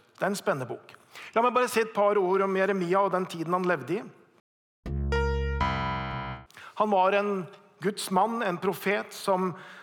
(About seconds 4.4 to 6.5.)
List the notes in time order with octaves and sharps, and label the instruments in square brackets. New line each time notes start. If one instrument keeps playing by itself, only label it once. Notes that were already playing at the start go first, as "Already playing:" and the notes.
[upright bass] C#2
[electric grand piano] A#4 A#5
[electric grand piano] C2 B5 [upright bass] F2
[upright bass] B1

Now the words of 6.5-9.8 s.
Han var en Guds mann, en profet, som